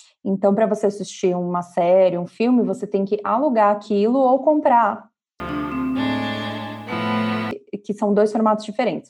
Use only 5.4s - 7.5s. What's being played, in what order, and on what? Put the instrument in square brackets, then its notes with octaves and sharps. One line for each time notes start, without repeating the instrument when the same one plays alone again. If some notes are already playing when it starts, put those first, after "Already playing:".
Already playing: [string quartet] D2 C3 F3
[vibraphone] D4
C4
[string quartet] A2 G#3 D4
[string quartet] A2 F3 B3 E4 [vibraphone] A3